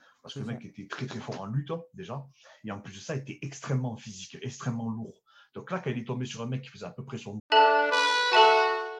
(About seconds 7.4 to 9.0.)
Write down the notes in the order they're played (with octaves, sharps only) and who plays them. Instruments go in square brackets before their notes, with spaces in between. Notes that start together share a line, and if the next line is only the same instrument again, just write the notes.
[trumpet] D4 [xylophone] A4 E5 A5 F#6
[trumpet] B4
[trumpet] F#4 [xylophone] A4 E5 A5 F#6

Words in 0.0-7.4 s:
Parce que le mec était très très fort en lutte, déjà. Et en plus de ça, il était extrêmement physique, extrêmement lourd. Donc là, quand il est tombé sur un mec qui faisait à peu près son